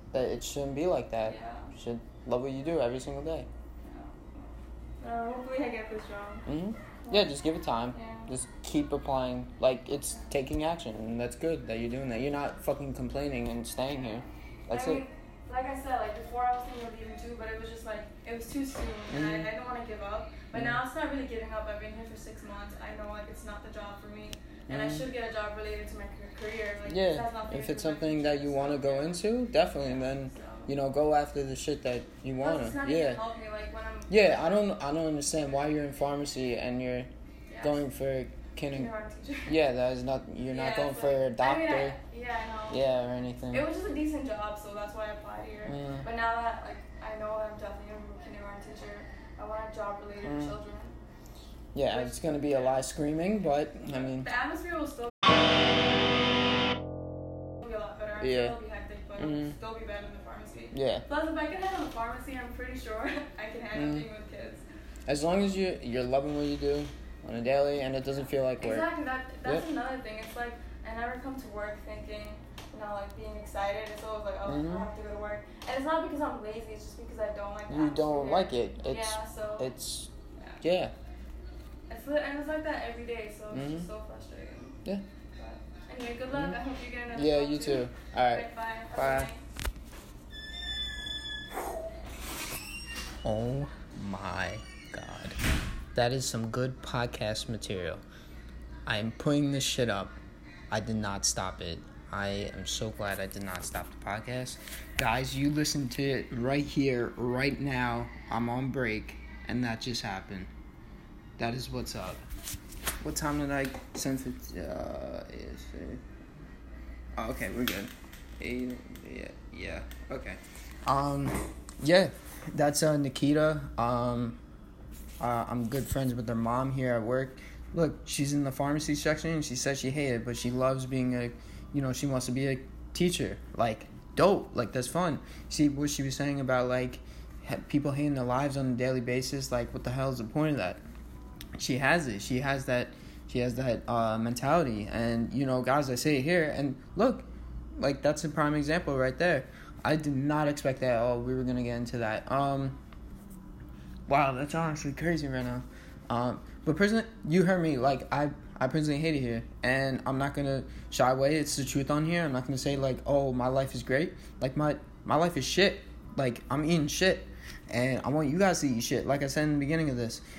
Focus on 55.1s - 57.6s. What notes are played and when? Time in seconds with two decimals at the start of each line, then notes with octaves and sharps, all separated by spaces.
55.24 F1 G3 B3 C#6 D#7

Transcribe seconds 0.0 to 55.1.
That it shouldn't be like that. Yeah. You should love what you do every single day. Uh, hopefully I get this job. hmm Yeah, just give it time. Yeah. Just keep applying. Like it's taking action, and that's good that you're doing that. You're not fucking complaining and staying here. That's I it. Like I said, like before I was thinking of leaving too, but it was just like it was too soon, and. I, I didn't want to give up. But Mhm. now it's not really giving up. I've been here for six months. I know like it's not the job for me, and I Mhm. should get a job related to my career. Like, Yeah, if it's do with my something that you want to go into, definitely, then So- you know go after the shit that you want to. Yeah, help me like when I'm yeah. I don't, I don't understand why you're in pharmacy and you're yeah, going for kinder. kindergarten teacher. Yeah, that is not. You're not going for a doctor. I mean, I, yeah, I know. yeah, or anything. It was just a decent job, so that's why I applied here. But now that like I know I'm definitely gonna be a kindergarten teacher, I want a job related Mm. to children. Yeah, it's gonna be a lot of screaming, but I mean, The atmosphere will still